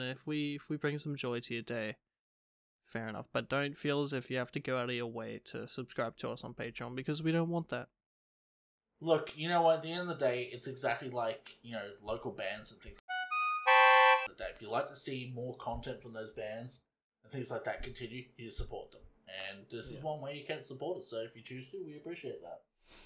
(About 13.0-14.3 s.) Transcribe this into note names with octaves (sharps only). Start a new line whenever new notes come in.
F#5
D#6
C5 G5 A5 B5 C#6